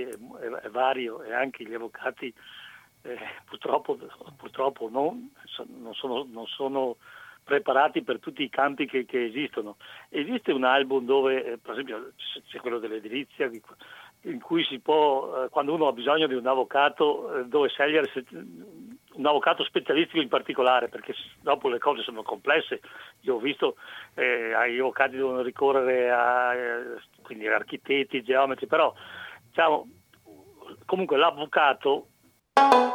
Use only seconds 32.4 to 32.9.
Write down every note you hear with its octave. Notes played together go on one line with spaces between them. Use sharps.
C#4
B3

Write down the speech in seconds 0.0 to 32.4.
è, è- è vario e anche gli avvocati eh, purtroppo, purtroppo non, so- non sono, non sono preparati per tutti i campi che, che esistono. Esiste un album dove, eh, per esempio, c'è- quello dell'edilizia, di- in cui si può, eh, quando uno ha bisogno di un avvocato, eh, dove scegliere se- un avvocato specialistico in particolare, perché dopo le cose sono complesse. Io ho visto eh, gli avvocati devono ricorrere a eh, architetti, geometri, però diciamo, comunque l'avvocato